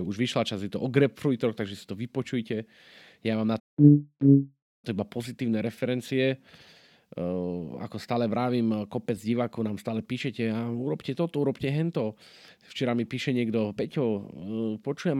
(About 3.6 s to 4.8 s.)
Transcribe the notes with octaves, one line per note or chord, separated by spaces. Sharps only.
D3
C#3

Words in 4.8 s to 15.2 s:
to iba pozitívne referencie. Uh, ako stále vravím, kopec divákov nám stále píšete a urobte toto, urobte hento. Včera mi píše niekto, Peťo, uh, počujem